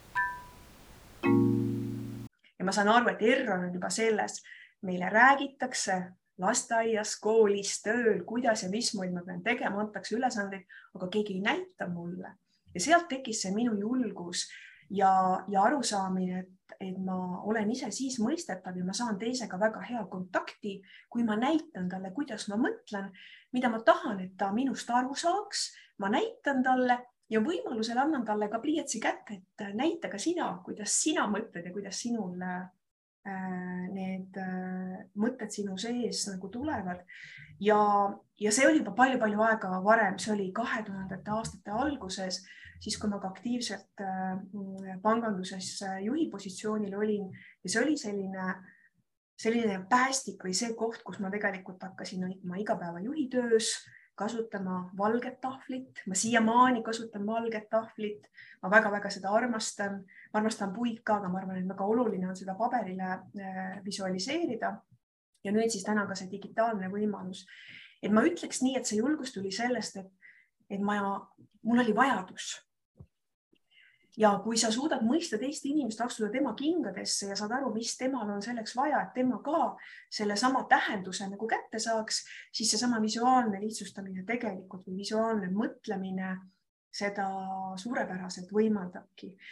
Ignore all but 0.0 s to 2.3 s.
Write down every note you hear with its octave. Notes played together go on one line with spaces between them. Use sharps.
B5 G6 A6
A#2 G#3 A#3 C#4 F4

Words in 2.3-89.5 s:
ja ma saan aru, et error on juba selles, meile räägitakse lasteaias, koolis, tööl, kuidas ja mismoodi ma pean tegema, antakse ülesandeid, aga keegi ei näita mulle. Ja sealt tekkis see minu julgus ja, ja arusaamine, et, et ma olen ise siis mõistetav ja ma saan teisega väga hea kontakti, kui ma näitan talle, kuidas ma mõtlen, mida ma tahan, et ta minust aru saaks, ma näitan talle ja võimalusel annan talle ka pliiatsi kätte, et näita ka sina, kuidas sina mõtled ja kuidas sinul need äh, mõtted sinu sees nagu tulevad. Ja, ja see oli juba palju-palju aega varem, see oli kahe tuhandete aastate alguses, siis kui ma ka aktiivselt äh, panganduses juhi positsioonil olin. Ja see oli selline selline päästik või see koht, kus ma tegelikult hakkasin oma igapäevajuhi töös kasutama valget tahvlit, ma siiamaani kasutan valget tahvlit, ma väga-väga seda armastan, ma armastan puid ka, aga ma arvan, et väga oluline on seda paberile äh, visualiseerida. ja nüüd siis täna ka see digitaalne võimalus, et ma ütleks nii, et see julgus tuli sellest, et, et ma, mul oli vajadus ja kui sa suudad mõista teist inimest, astuda tema kingadesse ja saad aru, mis temal on selleks vaja, et tema ka sellesama tähenduse nagu kätte saaks, siis seesama visuaalne lihtsustamine tegelikult või visuaalne mõtlemine seda suurepäraselt võimaldabki.